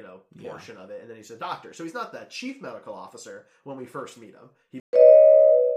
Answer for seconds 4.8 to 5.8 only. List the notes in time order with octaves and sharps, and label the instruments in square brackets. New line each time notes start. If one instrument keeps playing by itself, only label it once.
[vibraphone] B4 C#5 D#5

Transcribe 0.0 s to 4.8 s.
know, portion of it. And then he's a doctor. So he's not that chief medical officer when we first meet him. He